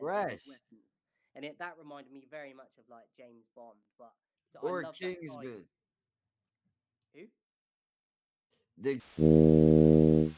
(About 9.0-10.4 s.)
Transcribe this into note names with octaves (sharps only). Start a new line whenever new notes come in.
D#2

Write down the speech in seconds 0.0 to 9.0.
there's weapons. And it that reminded me very much of like James Bond, but Or love that guy- Kingsman. Who? The